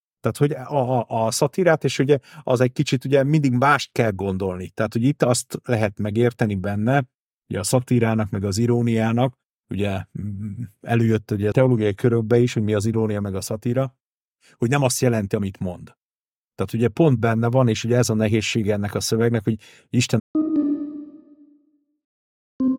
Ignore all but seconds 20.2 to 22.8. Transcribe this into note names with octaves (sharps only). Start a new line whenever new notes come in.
D#4
D4
C4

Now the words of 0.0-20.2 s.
Tehát, hogy a, a, szatirát, és ugye az egy kicsit ugye mindig mást kell gondolni. Tehát, hogy itt azt lehet megérteni benne, ugye a szatírának, meg az iróniának, ugye előjött ugye a teológiai körökbe is, hogy mi az irónia, meg a szatíra, hogy nem azt jelenti, amit mond. Tehát ugye pont benne van, és ugye ez a nehézség ennek a szövegnek, hogy Isten